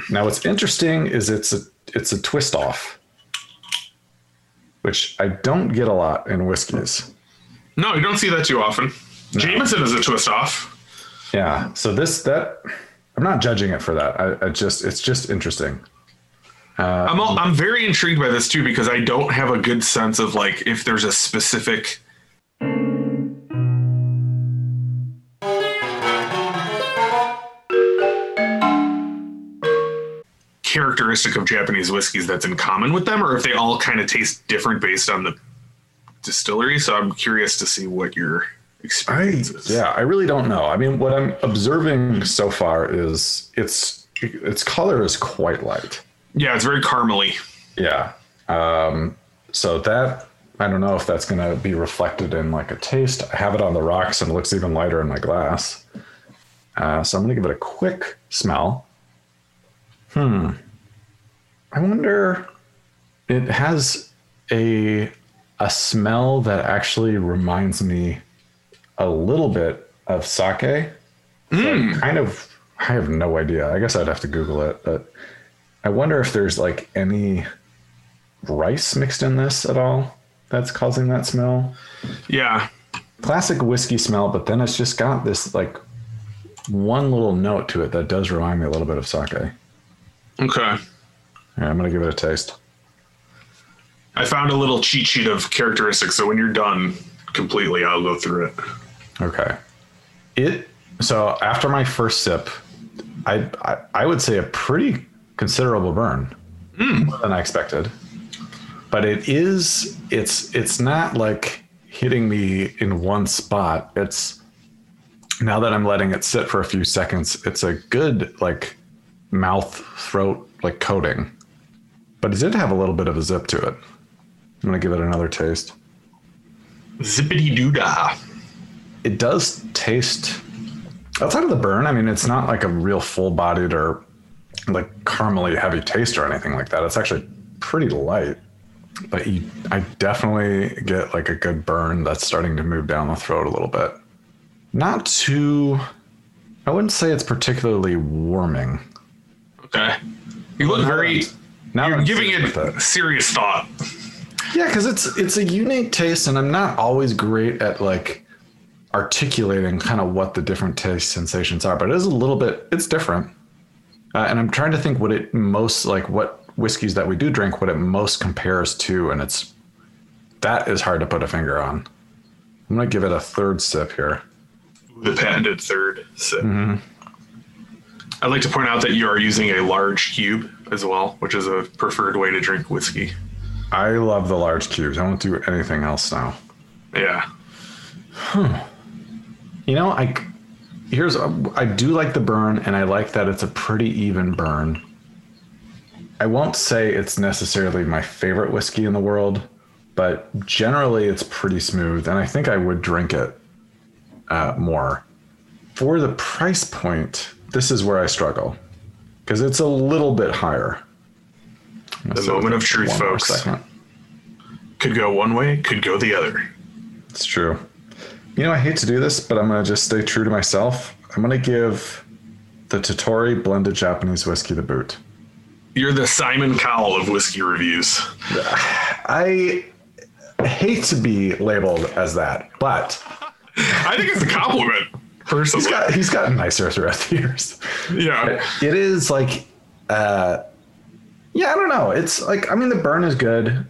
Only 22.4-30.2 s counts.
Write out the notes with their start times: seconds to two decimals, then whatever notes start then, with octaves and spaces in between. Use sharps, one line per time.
22.61 C#3 A3 A#3 C4 D4
23.50 B2 D#4
25.42 G3
25.60 G#4
25.82 A#2
26.02 A2
26.31 F3
26.54 E3
26.67 G#3
26.80 C5
26.96 A3
27.11 A#3
27.70 F#4 A#4
27.98 G#4 D5 G5
28.37 A3 D#5
28.61 F#3 D4 F#5 G#5 C6
29.63 D#3 A#4 C#6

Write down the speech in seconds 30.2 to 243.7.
characteristic of Japanese whiskeys that's in common with them or if they all kind of taste different based on the distillery. So I'm curious to see what your I experience is. yeah, I really don't know. I mean, what I'm observing so far is its its color is quite light. Yeah, it's very caramely. Yeah. Um, so that I don't know if that's going to be reflected in like a taste. I have it on the rocks and it looks even lighter in my glass. Uh, so I'm going to give it a quick smell. Hmm. I wonder. It has a a smell that actually reminds me a little bit of sake. So kind of, I have no idea. I guess I'd have to Google it, but I wonder if there's like any rice mixed in this at all that's causing that smell. Yeah. Classic whiskey smell, but then it's just got this like one little note to it that does remind me a little bit of sake. Okay. right, I'm gonna give it a taste. I found a little cheat sheet of characteristics, so when you're done completely, I'll go through it. Okay. It so after my first sip, I I, I would say a pretty considerable burn, hmm. more than I expected. But it is it's it's not like hitting me in one spot. It's now that I'm letting it sit for a few seconds, it's a good like mouth throat like coating. But it did have a little bit of a zip to it. I'm gonna give it another taste. Zippity doo dah. it does taste outside of the burn. I mean, it's not like a real full bodied or like caramely heavy taste or anything like that. It's actually pretty light, but you, I definitely get like a good burn that's starting to move down the throat a little bit. Not too, I wouldn't say it's particularly warming. Okay. You look Now very. Now You're I'm giving it with serious thought. Yeah, because it's it's a unique taste, and I'm not always great at like articulating kind of what the different taste sensations are. But it is a little bit. It's different, uh, and I'm trying to think what it most like what whiskeys that we do drink, what it most compares to, and it's that is hard to put a finger on. I'm gonna give it a third sip here. The patented third sip. Mm-hmm. I'd like to point out that you are using a large cube as well, which is a preferred way to drink whiskey. I love the large cubes. I won't do anything else now. Yeah. You know, I here's I do like the burn, and I like that it's a pretty even burn. I won't say it's necessarily my favorite whiskey in the world, but generally it's pretty smooth, and I think I would drink it uh, more. For the price point, this is where I struggle because it's a little bit higher. The moment of truth, folks. Could go one way, could go the other. It's true. You know, I hate to do this, but I'm going to just stay true to myself. I'm going to give the Tottori blended Japanese whiskey the boot. You're the Simon Cowell of whiskey reviews. I hate to be labeled as that, but I think it's a compliment, personally. he's got he's gotten nicer throughout the years. yeah. It is like, uh, yeah, I don't know. It's like I mean, the burn is good.